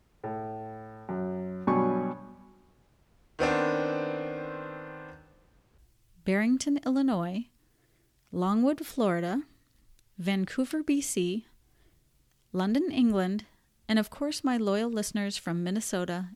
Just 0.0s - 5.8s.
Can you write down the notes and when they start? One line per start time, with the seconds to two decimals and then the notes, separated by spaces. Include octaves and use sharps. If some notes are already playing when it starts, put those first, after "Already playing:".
0.24 A2
1.09 F#2
1.67 G2 B2 F#3 G#5 A5 C#6
3.39 D#3 B3 C4 D4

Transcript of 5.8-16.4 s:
Barrington, Illinois, Longwood, Florida, Vancouver, BC, London, England, and of course, my loyal listeners from Minnesota